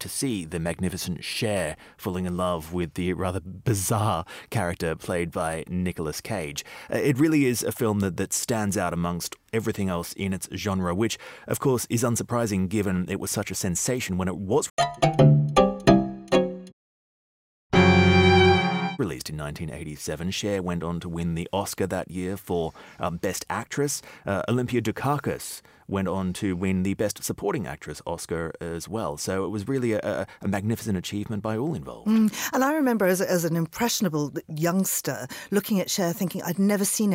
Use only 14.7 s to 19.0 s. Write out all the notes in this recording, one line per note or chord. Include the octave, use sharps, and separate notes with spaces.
D#5 F5 A5 B5
D#3 E3 F#5 G5
D2 C3
G3 C4 G4 G#4 D5
C2 G3 A#3 E4 G#5 D#6
F#3 C4 D#4 C#5
F#2 C#3 F3 F#3 F#4 G5